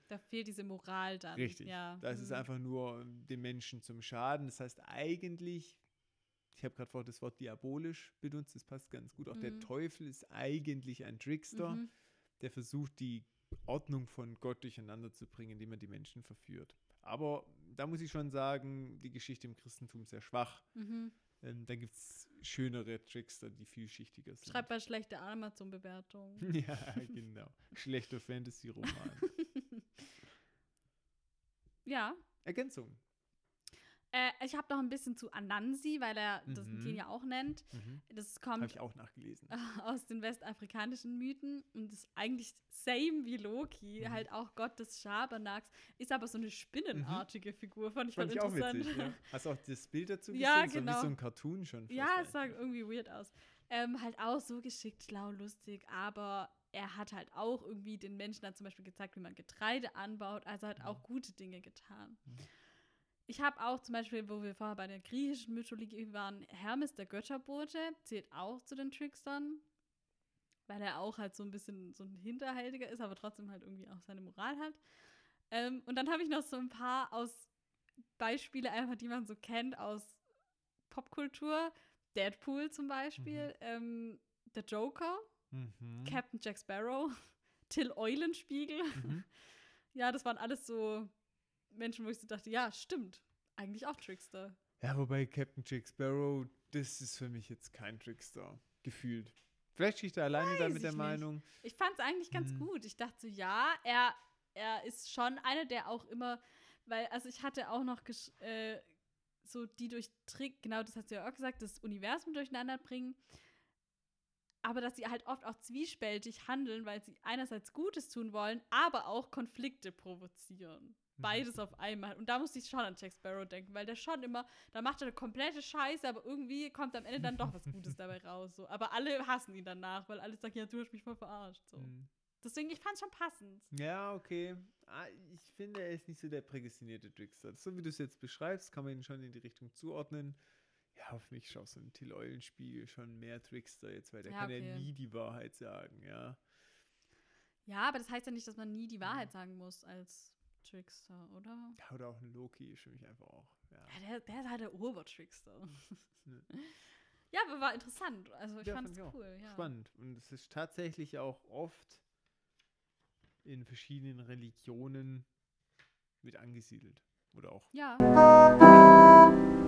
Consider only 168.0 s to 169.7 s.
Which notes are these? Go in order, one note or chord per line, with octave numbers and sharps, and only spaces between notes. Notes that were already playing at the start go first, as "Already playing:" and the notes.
Already playing: B2 G#3 B3
D#4
E3 G3 C4 D#4 E4 G4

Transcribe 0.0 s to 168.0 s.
Da fehlt diese Moral dann. Richtig. Ja. Das ist Mhm. einfach nur dem Menschen zum Schaden. Das heißt, eigentlich, ich habe gerade das Wort diabolisch benutzt, das passt ganz gut. Auch der Mhm. Teufel ist eigentlich ein Trickster, Mhm. der versucht, die Ordnung von Gott durcheinander zu bringen, indem er die Menschen verführt. Aber da muss ich schon sagen, die Geschichte im Christentum ist sehr schwach. Ähm, da gibt es schönere Trickster, die vielschichtiger sind. Schreibt mal schlechte Amazon-Bewertungen. ja, genau. Schlechter Fantasy-Roman. ja. Ergänzung. Äh, ich habe noch ein bisschen zu Anansi, weil er das Mhm. den ja auch nennt. Mhm. Das Habe kommt ich auch nachgelesen. aus den westafrikanischen Mythen und ist eigentlich same wie Loki, Mhm. halt auch Gott des Schabernacks, ist aber so eine spinnenartige Figur, fand ich Fand voll ich auch interessant. witzig. Ja. Hast du auch das Bild dazu gesehen? Ja, So genau. wie so ein Cartoon schon. Ja, es sah irgendwie weird aus. Ähm, halt auch so geschickt, schlau, lustig, aber er hat halt auch irgendwie den Menschen dann zum Beispiel gezeigt, wie man Getreide anbaut, also hat auch gute Dinge getan. Ich habe auch zum Beispiel, wo wir vorher bei der griechischen Mythologie waren, Hermes, der Götterbote, zählt auch zu den Trickstern, weil er auch halt so ein bisschen so ein Hinterhältiger ist, aber trotzdem halt irgendwie auch seine Moral hat. Ähm, und dann habe ich noch so ein paar aus Beispiele einfach, die man so kennt aus Popkultur. Deadpool zum Beispiel, ähm, der Joker, Mhm. Captain Jack Sparrow, Till Eulenspiegel. Mhm. Ja, das waren alles so Menschen, wo ich so dachte, ja, stimmt. Eigentlich auch Trickster. Ja, wobei Captain Jack Sparrow, das ist für mich jetzt kein Trickster. Gefühlt. Vielleicht stehe ich da alleine da Weiß mit der ich nicht. Meinung. Ich fand es eigentlich ganz Hm. gut. Ich dachte so, ja, er, er ist schon einer, der auch immer, weil, also ich hatte auch noch äh, so die durch Trick, genau das hast du ja auch gesagt, das Universum durcheinander bringen. Aber dass sie halt oft auch zwiespältig handeln, weil sie einerseits Gutes tun wollen, aber auch Konflikte provozieren. Beides auf einmal. Und da musste ich schon an Jack Sparrow denken, weil der schon immer, da macht er eine komplette Scheiße, aber irgendwie kommt am Ende dann doch was Gutes dabei raus. So. Aber alle hassen ihn danach, weil alle sagen, ja, du hast mich voll verarscht. So. Hm. Deswegen, ich fand es schon passend. Ja, okay. Ah, Ich finde, er ist nicht so der prädestinierte Trickster. So wie du es jetzt beschreibst, kann man ihn schon in die Richtung zuordnen. Ja, auf mich schaut so ein Till Eulenspiegel schon mehr Trickster jetzt, weil der Ja, kann ja nie die Wahrheit sagen, ja. Ja, aber das heißt ja nicht, dass man nie die Wahrheit sagen muss als Trickster, oder? Ja, Oder auch ein Loki für mich einfach auch. Ja, Ja, der, der ist halt der Obertrickster. Ne. ja, aber war interessant. Also ich Ja, fand es cool, ja. Spannend. Und es ist tatsächlich auch oft in verschiedenen Religionen mit angesiedelt. Oder auch Ja.